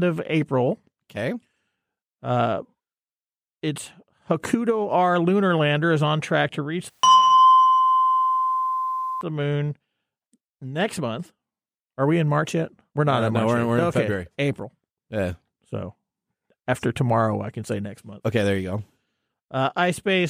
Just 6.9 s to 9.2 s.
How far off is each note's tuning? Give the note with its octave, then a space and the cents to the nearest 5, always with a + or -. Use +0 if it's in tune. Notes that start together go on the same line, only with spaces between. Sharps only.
C6 -15